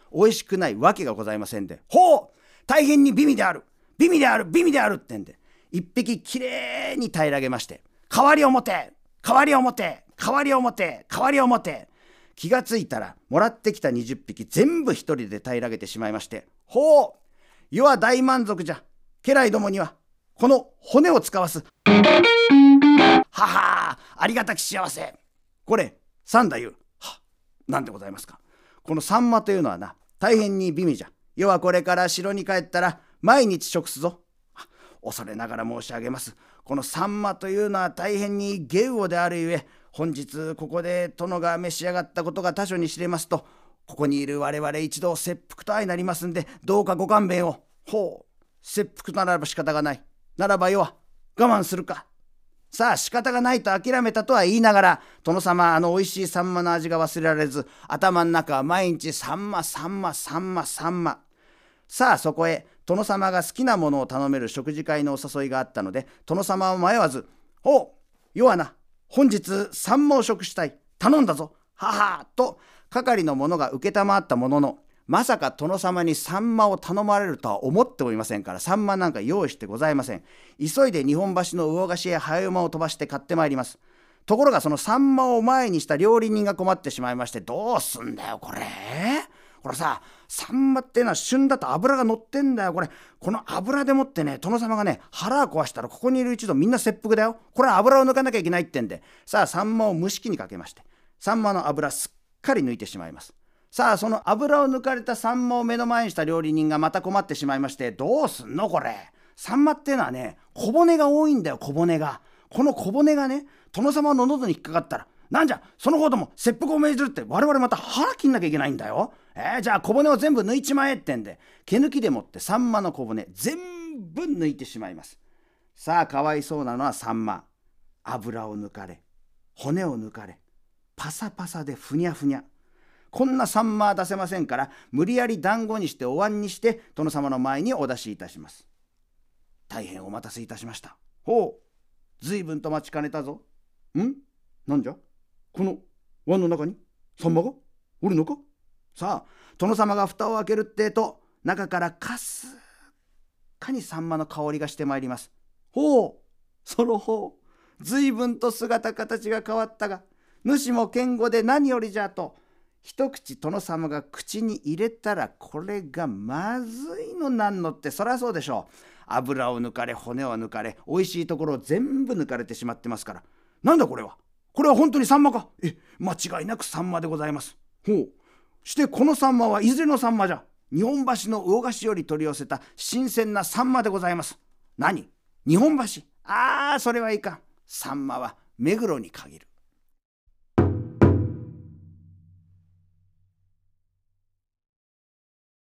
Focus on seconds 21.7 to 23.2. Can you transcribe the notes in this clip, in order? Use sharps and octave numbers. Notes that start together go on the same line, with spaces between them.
F#2 G#3
D4 F4 D5 D#5
A#4
C#4
D4
C4 E4 G#4 D5 G5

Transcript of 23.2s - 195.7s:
ははありがたき幸せ。これ三太夫。は何でございますか。このサンマというのはな大変に美味じゃ。要はこれから城に帰ったら毎日食すぞ。恐れながら申し上げます。このサンマというのは大変にゲウオであるゆえ本日ここで殿が召し上がったことが他所に知れますとここにいる我々一同切腹と相なりますんでどうかご勘弁を。ほう切腹ならば仕方がない。ならばよは我慢するか。さあ仕方がないと諦めたとは言いながら殿様あの美味しいサンマの味が忘れられず頭の中は毎日サンマサンマサンマサンマ。さあそこへ殿様が好きなものを頼める食事会のお誘いがあったので殿様は迷わず「ほうよはな本日サンマを食したい。頼んだぞ。はは」と係の者が承ったもののまさか殿様にサンマを頼まれるとは思っておりませんからサンマなんか用意してございません。急いで日本橋の魚菓子へ早馬を飛ばして買ってまいります。ところがそのサンマを前にした料理人が困ってしまいましてどうすんだよこれ？これさサンマってのは旬だと油が乗ってんだよこれ。この油でもってね殿様がね腹を壊したらここにいる一同みんな切腹だよ。これは油を抜かなきゃいけないってんで。さあサンマを蒸し器にかけまして。サンマの油すっかり抜いてしまいます。さあその油を抜かれたサンマを目の前にした料理人がまた困ってしまいましてどうすんのこれ。サンマっていうのはね小骨が多いんだよ小骨が。この小骨がね殿様の喉に引っかかったらなんじゃその方とも切腹を命じるって我々また腹切んなきゃいけないんだよ。えー、じゃあ小骨を全部抜いちまえってんで毛抜きでもってサンマの小骨全部抜いてしまいます。さあかわいそうなのはサンマ。油を抜かれ骨を抜かれ。パサパサでふにゃふにゃ。こんなサンマは出せませんから無理やり団子にしてお椀にして殿様の前にお出しいたします。大変お待たせいたしました。ほう随分と待ちかねたぞ。ん？なんじゃ？この椀の中に？サンマが？おるのか？さあ殿様が蓋を開けるってえと中からかすかにサンマの香りがしてまいります。ほうその方随分と姿形が変わったが主も堅固で何よりじゃと一口殿様が口に入れたらこれがまずいのなんのってそりゃそうでしょう。油を抜かれ骨を抜かれ美味しいところを全部抜かれてしまってますから。なんだこれは。これは本当にサンマか。え間違いなくサンマでございます。ほう。してこのサンマはいずれのサンマじゃ。日本橋の魚河岸より取り寄せた新鮮なサンマでございます。何？日本橋？ああそれはいかん。サンマは目黒に限る。